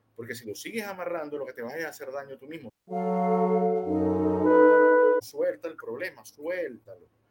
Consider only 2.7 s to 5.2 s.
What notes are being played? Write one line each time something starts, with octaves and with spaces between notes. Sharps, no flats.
F#3 A4 F5
F#2 D#4 A4
B4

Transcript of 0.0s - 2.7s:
porque si lo sigues amarrando, lo que te vas a hacer daño tú mismo.